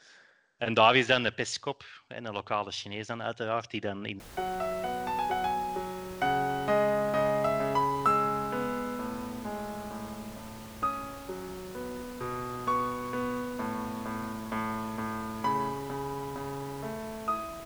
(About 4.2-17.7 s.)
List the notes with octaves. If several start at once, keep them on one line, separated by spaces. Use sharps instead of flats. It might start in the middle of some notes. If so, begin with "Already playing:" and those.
F#3 F#5
E5
B3 F#5
A5
G#5
F#3 F#5
G#5
F#3
C#3 F#5
G#3 D#5
C#3 D#5
E5
C#3
B5
G#3 E6
B3
A2
G#3
A2
A2
C#4 D#6
F#3
B3
B2
B3 C#6
B3
A2
A2
A2
A2
C#3 B5
C#3
C#3
A3
E4 D#6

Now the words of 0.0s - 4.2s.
En daar is dan de pestkop, en een lokale Chinees dan uiteraard, die dan in